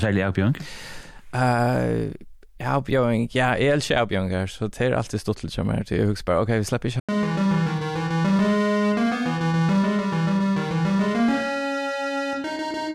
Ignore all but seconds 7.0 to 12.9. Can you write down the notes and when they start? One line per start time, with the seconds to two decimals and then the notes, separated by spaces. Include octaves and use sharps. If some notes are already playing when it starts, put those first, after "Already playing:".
7.09 G#3
7.23 E3
7.37 G3
7.52 E3
7.66 D#3
7.81 D#3
7.95 E3
8.10 E3
8.25 G3
8.39 G#3
8.97 A#3
9.12 B3
9.26 E3
9.40 E3
9.55 E3
9.69 G3
9.84 G#3
9.98 G3
10.12 E3
10.27 G3
10.41 G3
10.56 D#3
10.71 E3
10.85 G3
10.99 G#3
11.15 A#3
11.28 C#4
12.44 D#4
12.59 D#4
12.74 D#4